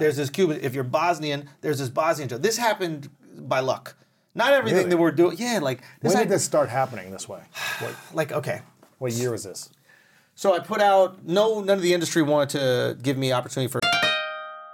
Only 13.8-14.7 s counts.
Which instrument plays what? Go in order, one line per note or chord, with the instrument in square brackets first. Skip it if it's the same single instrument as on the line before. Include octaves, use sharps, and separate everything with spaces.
[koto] F5
G5
D#5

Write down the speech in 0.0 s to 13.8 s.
there's this Cuban. If you're Bosnian, there's this Bosnian. joke. This happened by luck. Not everything Really? that we're doing. Yeah, like this. When I- did this start happening this way? What, like okay. what year was this? So I put out no none of the industry wanted to give me opportunity for